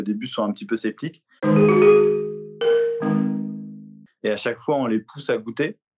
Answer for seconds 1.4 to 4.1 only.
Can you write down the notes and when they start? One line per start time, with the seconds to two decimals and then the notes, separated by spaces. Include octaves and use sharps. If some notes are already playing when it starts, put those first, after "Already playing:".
1.43 D#3 G#3 D#4 C5
1.56 G#4
1.69 F#4
1.82 G#4
2.61 A#4
3.00 D#3 G#3 C4 D#4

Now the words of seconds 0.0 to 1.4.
au début sont un petit peu sceptiques.